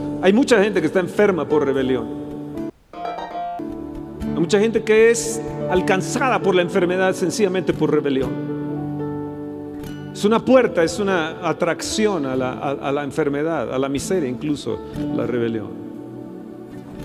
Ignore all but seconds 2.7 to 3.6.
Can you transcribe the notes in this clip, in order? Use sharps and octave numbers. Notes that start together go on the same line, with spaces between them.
F3 A#3
E5 G5
G5 A#5
F3 A#3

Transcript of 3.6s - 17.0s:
Hay mucha gente que es alcanzada por la enfermedad sencillamente por rebelión. Es una puerta, es una atracción a la, enfermedad, a la miseria incluso, la rebelión.